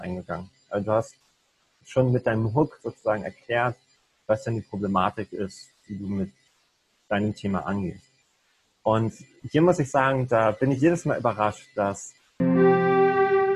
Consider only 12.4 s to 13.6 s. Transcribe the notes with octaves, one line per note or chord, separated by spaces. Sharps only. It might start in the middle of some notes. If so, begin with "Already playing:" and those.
Already playing: C3 F3 C4
G4